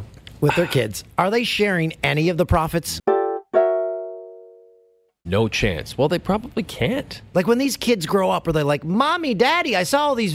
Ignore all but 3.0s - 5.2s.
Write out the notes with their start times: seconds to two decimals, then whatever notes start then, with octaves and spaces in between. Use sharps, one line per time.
3.07 F4 G4 A4 D5
3.53 F#4 A#4 C#5 E5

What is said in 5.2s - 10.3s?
No chance. Well, they probably can't. Like when these kids grow up, are they like, "Mommy, Daddy, I saw all these